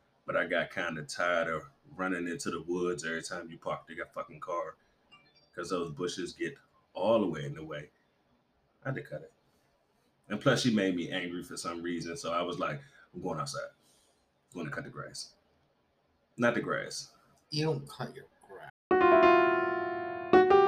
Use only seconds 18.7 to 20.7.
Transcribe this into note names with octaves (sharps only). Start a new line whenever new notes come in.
F#4
F4
E4
F4
F#4
G4